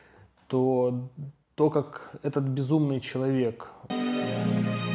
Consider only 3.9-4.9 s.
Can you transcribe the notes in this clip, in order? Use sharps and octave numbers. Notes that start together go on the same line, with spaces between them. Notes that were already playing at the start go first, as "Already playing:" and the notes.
Already playing: D3 G3 B3 D#5 D#6
A#2 F3 G#3
D#5 D#6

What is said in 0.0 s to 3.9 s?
то то, как этот безумный человек,